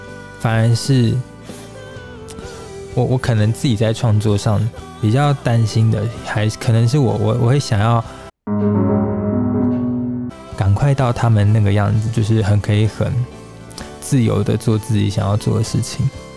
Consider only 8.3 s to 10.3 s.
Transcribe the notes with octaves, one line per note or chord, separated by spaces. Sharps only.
G#2 G#3
G#2 G#3
F#2 F#3
C#2 C#3
G#2
G#2
B2
C#3
B2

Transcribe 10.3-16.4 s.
赶快到他们那个样子，就是很可以很自由的做自己想要做的事情。